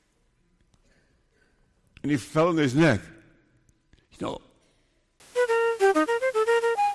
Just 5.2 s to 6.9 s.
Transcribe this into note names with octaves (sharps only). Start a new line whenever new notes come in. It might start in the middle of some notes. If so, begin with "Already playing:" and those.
B4
A#4
G4
D#4
A#4
C5
A4
A#4
A#4
G#5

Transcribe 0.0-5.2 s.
And he fell on his neck. You know,